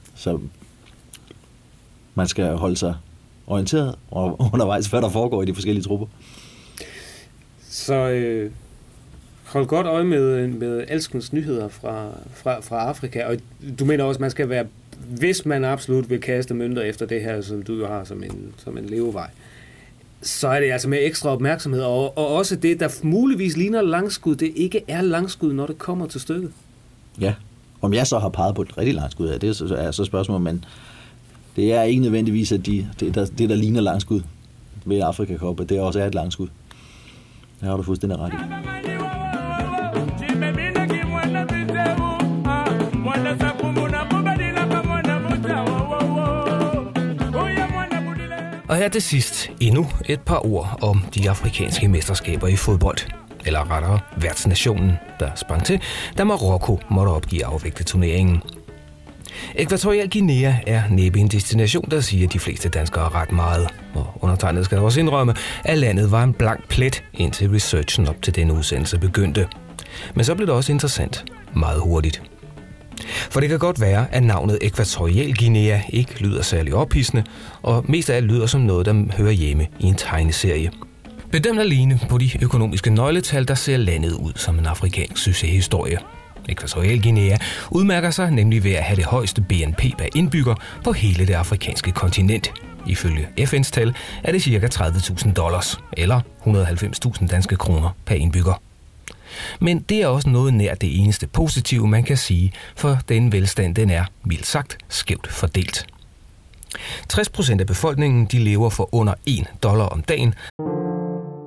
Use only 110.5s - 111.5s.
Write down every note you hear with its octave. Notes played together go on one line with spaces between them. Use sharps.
D#3
D3 F3